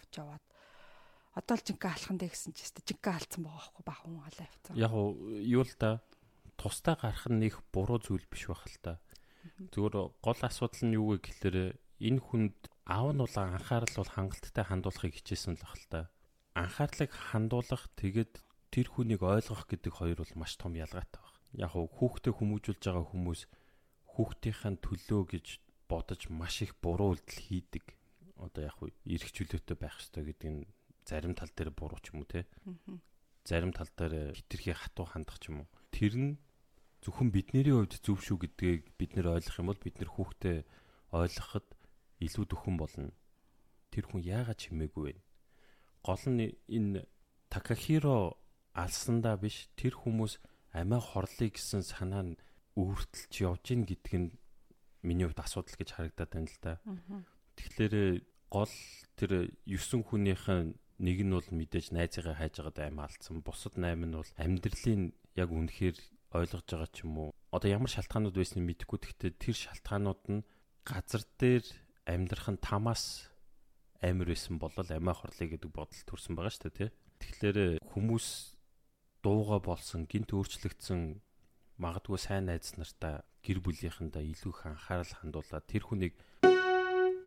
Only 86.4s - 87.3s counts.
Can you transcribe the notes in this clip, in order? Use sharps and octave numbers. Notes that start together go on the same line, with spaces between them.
F#4